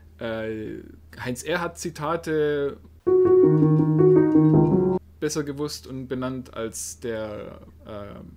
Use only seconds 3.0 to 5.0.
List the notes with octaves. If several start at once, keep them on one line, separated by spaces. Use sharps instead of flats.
F#4
F#4
D#3
D#3
D#3
F#4
D#4
D#3
C#2
F#3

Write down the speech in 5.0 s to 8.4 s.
besser gewusst und benannt als der äh,